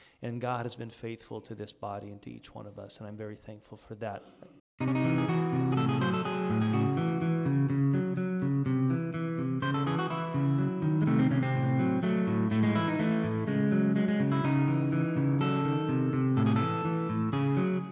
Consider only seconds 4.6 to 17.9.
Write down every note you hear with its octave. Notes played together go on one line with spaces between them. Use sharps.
C3 D#4
C#4
D#4
E3
G#4
E3 F#4
C3
G#4
A2 A4
G#4
F#3 C5
A4
F#3 G#4
A2
G#4
C#3 F#4
E3
E3
C#3
C#3
F#3
F#3
C#3
C3
E3
E3
C3
C#3 C5
A4
E3 G#4
F#4
E3 E4
C#3
F#3
D#3
G#3
C3 A3
C4
C3 C#4
C4
A2
F#3
F#3 A3
A2
A2 A3
G#3
E3 E4
D#4
E3 A3
A2
C#3 G#3
F#3
F#3 G#3
G#3
C#3
E4
C#3 D#4
E3
E3
C#3
F#3 A4
D#3
C3
C3
A2 A4
G#4
A4
E3
E3
A2
C#3 G#4
F#3